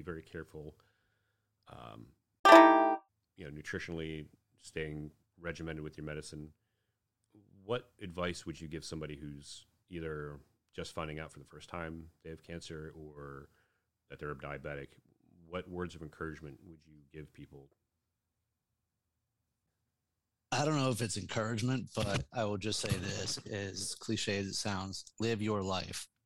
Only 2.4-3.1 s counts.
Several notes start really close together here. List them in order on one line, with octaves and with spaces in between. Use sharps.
G4 A3 E4 D#4